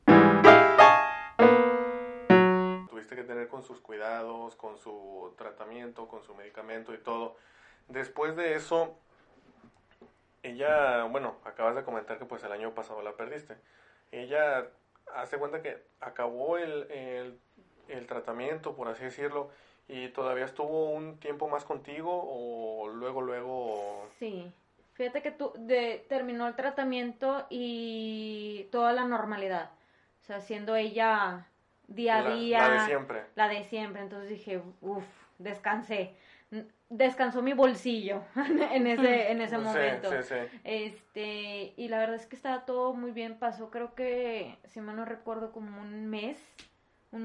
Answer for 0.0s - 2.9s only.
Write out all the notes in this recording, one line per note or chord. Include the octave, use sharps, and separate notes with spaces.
G#2 E3 G3 G#3
E4 G4 G#4 D#5 F5
D#5 F5 G#5 A5 C#6
A#3 B3
F#3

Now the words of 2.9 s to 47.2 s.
tuviste que tener con sus cuidados con su tratamiento con su medicamento y todo después de eso ella, bueno, acabas de comentar que pues el año pasado la perdiste. Ella hace cuenta que acabó el, el, tratamiento, por así decirlo, y todavía estuvo un tiempo más contigo o luego, luego... Sí, Fíjate que tú de, terminó el tratamiento y toda la normalidad. O sea, siendo ella día a La- día. la de siempre. La de siempre. Entonces dije, uff, descansé. Descansó mi bolsillo en ese, en ese Sí, momento. sí, sí. Este, y la verdad es que estaba todo muy bien. Pasó, creo que, si mal no recuerdo, como un mes, un